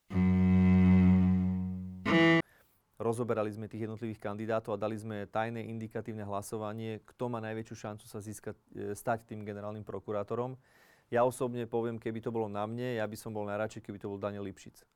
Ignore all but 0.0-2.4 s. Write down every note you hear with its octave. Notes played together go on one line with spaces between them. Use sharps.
F#2
E3